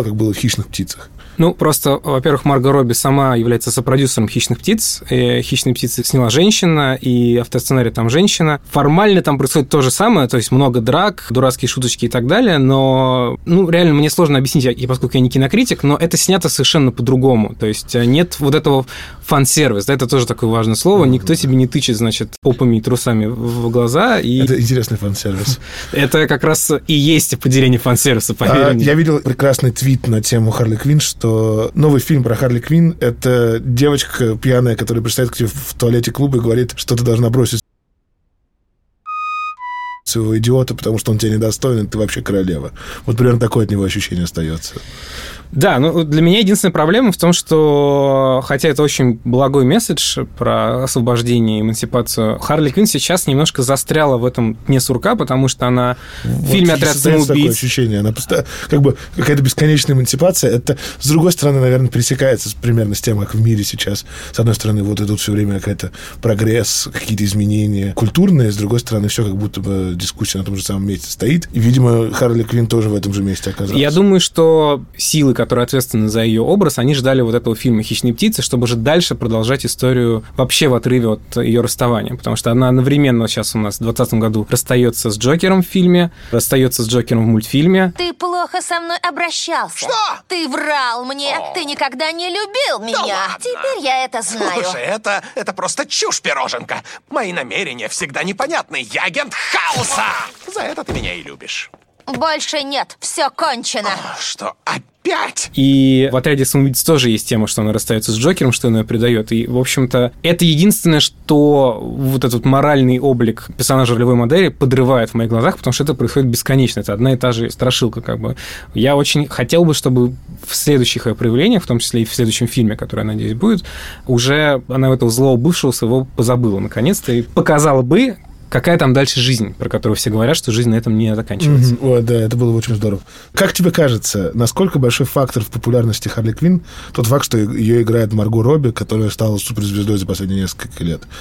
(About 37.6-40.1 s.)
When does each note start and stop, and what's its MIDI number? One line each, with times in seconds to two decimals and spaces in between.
39.08 39.51 87
39.60 39.96 83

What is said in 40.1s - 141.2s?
своего идиота, потому что он тебя недостоин, и ты вообще королева. Вот примерно такое от него ощущение остается. Да, ну для меня единственная проблема в том, что, хотя это очень благой месседж про освобождение и эмансипацию, Харли Квинн сейчас немножко застряла в этом не сурка, потому что она в Вот фильме и «Отряд создается такое самоубийц». ощущение. Она просто как бы какая-то бесконечная эмансипация. Это, с другой стороны, наверное, пересекается примерно с тем, как в мире сейчас. С одной стороны, вот идут все время какая-то прогресс, какие-то изменения культурные. С другой стороны, все как будто бы дискуссия на том же самом месте стоит. И, видимо, Харли Квинн тоже в этом же месте оказалась. Я думаю, что силы, которые ответственны за ее образ, они ждали вот этого фильма «Хищные птицы», чтобы же дальше продолжать историю вообще в отрыве от ее расставания. Потому что она одновременно сейчас у нас в 2020 году расстается с Джокером в фильме, расстается с Джокером в мультфильме. Ты плохо со мной обращался. Что? Ты врал мне. Ты никогда не любил меня. ладно. Теперь я это знаю. Слушай, это, это просто чушь, пироженка. Мои намерения всегда непонятны. Я агент хаоса. За это ты меня и любишь. Больше нет. Все кончено. А Что, опять? И в отряде самоубийц тоже есть тема, что она расстается с Джокером, что он ее предает. И, в общем-то, это единственное, что вот этот моральный облик персонажа ролевой модели подрывает в моих глазах, потому что это происходит бесконечно. Это одна и та же страшилка, как бы. Я очень хотел бы, чтобы в следующих ее проявлениях, в том числе и в следующем фильме, который, я надеюсь, будет, уже она этого злого бывшего своего позабыла, наконец-то, и показала бы, какая там дальше жизнь, про которую все говорят, что жизнь на этом не заканчивается. Мгм. О, да, это было бы очень здорово. Как тебе кажется, насколько большой фактор в популярности Харли Квинн тот факт, что ее играет Марго Робби, которая стала суперзвездой за последние несколько лет?